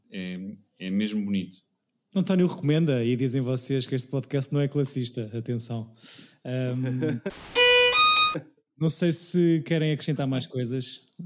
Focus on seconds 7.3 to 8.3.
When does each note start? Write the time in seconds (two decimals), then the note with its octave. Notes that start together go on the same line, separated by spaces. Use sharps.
7.55 B4
7.94 D#6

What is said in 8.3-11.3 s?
não sei se querem acrescentar mais coisas.